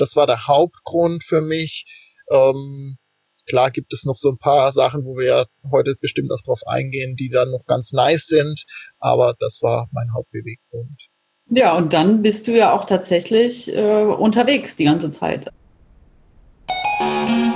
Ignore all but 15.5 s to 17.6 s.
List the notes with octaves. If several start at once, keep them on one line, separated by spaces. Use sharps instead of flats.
F#5
G#5
A3 F#4
A#3